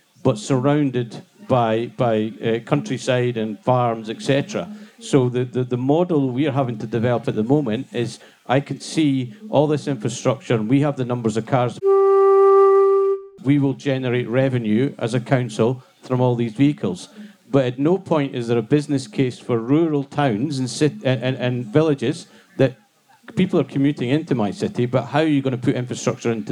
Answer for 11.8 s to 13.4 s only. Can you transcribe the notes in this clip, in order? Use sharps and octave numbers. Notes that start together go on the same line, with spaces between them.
G4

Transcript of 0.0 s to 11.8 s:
but surrounded by by uh, countryside and farms, etc. So the, the, the model we're having to develop at the moment is I can see all this infrastructure and we have the numbers of cars.